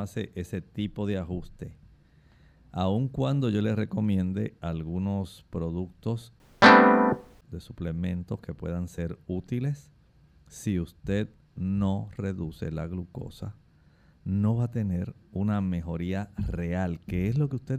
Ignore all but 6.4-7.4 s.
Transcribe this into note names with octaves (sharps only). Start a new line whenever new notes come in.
G3 A3 B3 C4 D4